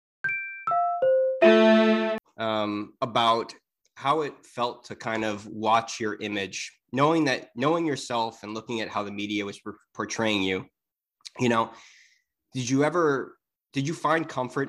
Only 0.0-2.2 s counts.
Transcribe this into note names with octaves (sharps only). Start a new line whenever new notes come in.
G6 D7
F5 E6
C5
A3 F4 E5 D#7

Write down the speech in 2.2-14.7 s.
um, about how it felt to kind of watch your image, knowing that, knowing yourself and looking at how the media was portraying you. You know, did you ever, did you find comfort